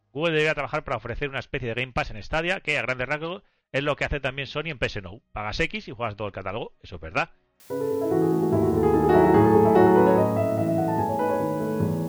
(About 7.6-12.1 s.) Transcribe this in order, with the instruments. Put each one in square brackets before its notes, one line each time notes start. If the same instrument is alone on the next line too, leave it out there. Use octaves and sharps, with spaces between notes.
[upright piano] C#3 B4
A4
C#3
E4
E3 F#4
G#4
A3
F#4
D#2 E4
F#4
D#2 A4
G#4
D#3 A4
G#4
F#4
F#3 E4
F#4
A2 G#4
A4
A2 G#4
E4
F#3 F#4
A4
C#4 B4
C#5
A2 D#5
A2 E5
E3 E5
E5
A3 F#5
A5
E2 G#5
C#5
D#4 B4
C#5
D#3
A3
E2